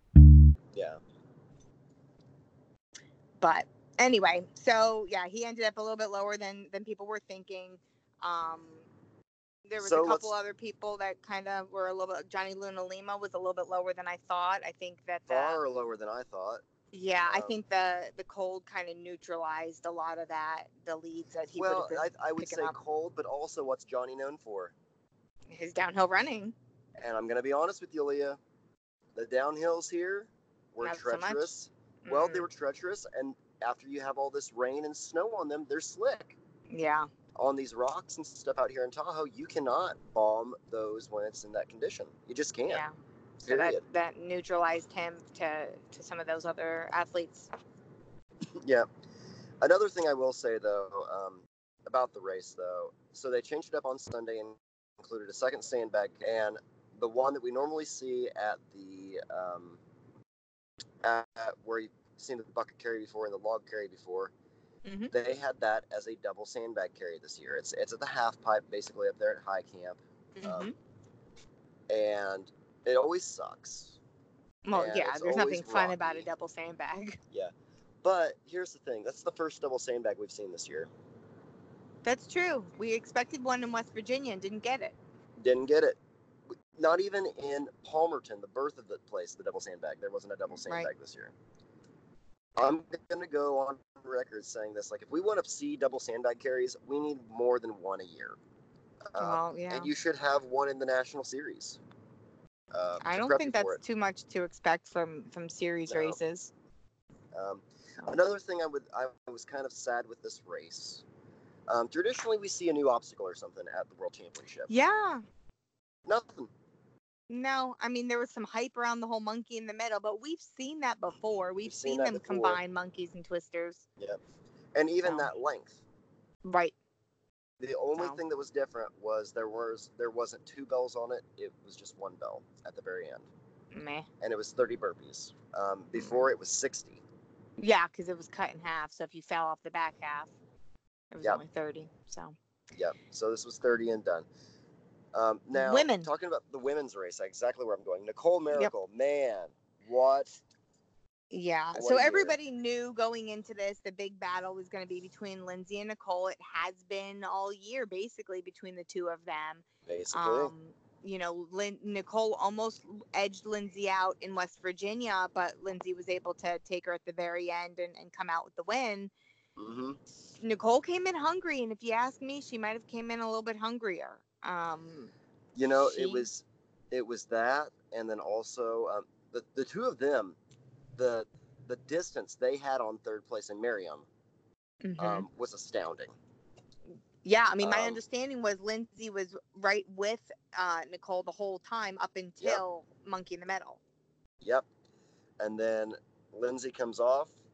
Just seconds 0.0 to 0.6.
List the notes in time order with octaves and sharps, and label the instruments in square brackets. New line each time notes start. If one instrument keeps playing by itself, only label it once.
[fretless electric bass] D2